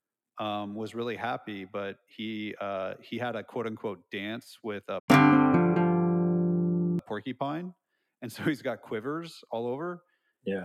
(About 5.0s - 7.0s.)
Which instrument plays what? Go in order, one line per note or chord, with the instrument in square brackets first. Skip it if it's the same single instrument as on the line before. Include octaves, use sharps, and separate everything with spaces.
[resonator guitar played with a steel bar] G2 D3 G3 [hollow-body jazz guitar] C4
[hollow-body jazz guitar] C4
F3
F3